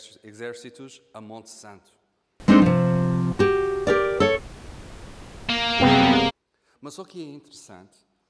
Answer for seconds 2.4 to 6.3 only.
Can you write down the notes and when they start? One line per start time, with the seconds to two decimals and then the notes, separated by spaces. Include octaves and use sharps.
2.48 G#3 C4 D4 D#4 A4 C5
2.62 C3 F3
3.39 F#4 G4
3.87 G4 A#4 D5
4.20 A4 C#5
5.49 A#3
5.79 F#2 C3 G3 G#3 B3 C4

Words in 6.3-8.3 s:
Mas o que é interessante